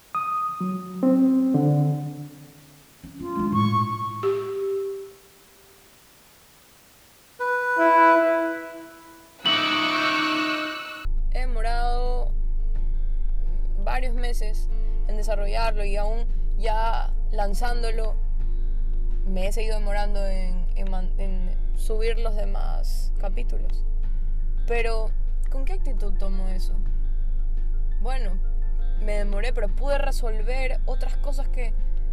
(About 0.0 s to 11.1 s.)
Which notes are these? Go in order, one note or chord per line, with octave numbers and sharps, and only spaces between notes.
D#6
F#3
C4
D3
C#4
C#4 F4
G#3 D4
A2 C#6
G4
B4
E4
D#4 E5 C#6 D6 E6 F#6 F#7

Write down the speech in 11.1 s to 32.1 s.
He demorado varios meses en desarrollarlo y aún ya lanzándolo me he seguido demorando en, subir los demás capítulos. Pero, ¿con qué actitud tomo eso? Bueno, pero pude resolver otras cosas que